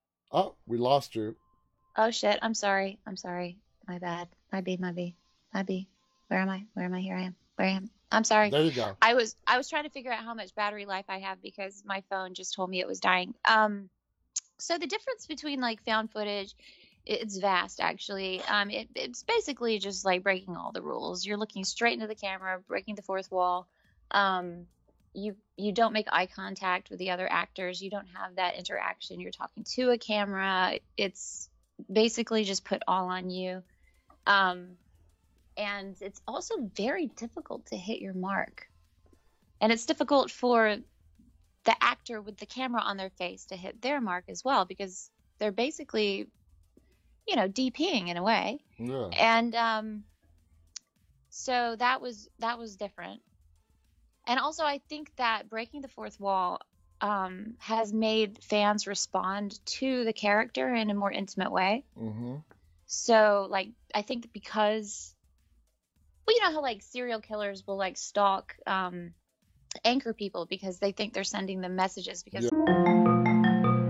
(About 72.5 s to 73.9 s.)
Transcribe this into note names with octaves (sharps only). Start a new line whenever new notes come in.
D#4
E4
F3 F#3 F4
A3
B2
A3
F#3
B2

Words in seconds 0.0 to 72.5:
Oh, we lost you. Oh shit! I'm sorry. I'm sorry. My bad. My B. My B. My B. Where am I? Where am I? Here I am. Where I am. I'm sorry. There you go. I was I was trying to figure out how much battery life I have because my phone just told me it was dying. Um, so the difference between like found footage, it's vast actually. Um, it, it's basically just like breaking all the rules. You're looking straight into the camera, breaking the fourth wall. Um, you you don't make eye contact with the other actors. You don't have that interaction. You're talking to a camera. It's basically just put all on you. Um, and it's also very difficult to hit your mark. And it's difficult for the actor with the camera on their face to hit their mark as well because they're basically, you know, DPing in a way. Yeah. And um, so that was that was different. And also, I think that breaking the fourth wall um, has made fans respond to the character in a more intimate way. Mm-hmm. So, like, I think because, well, you know how like serial killers will like stalk um, anchor people because they think they're sending them messages because Yeah.